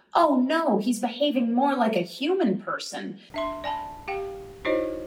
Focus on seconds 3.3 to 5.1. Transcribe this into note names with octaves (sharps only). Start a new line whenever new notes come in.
D4 E5 C6
D5 G#5 A5 B5
G4 F5 G5
D#4 E4 F#4 C5 C#5 D#5